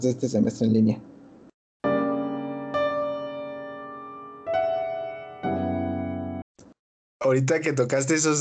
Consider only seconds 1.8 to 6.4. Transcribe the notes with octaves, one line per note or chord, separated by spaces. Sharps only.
C#3 G3 A#3 D4 D5
D5
E5
F#5
F#2 C#3 G3 B3 E4 F#5